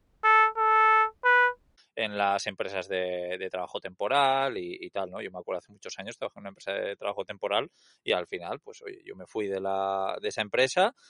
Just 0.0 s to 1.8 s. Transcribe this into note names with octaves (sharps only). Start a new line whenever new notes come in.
A4
A4
B4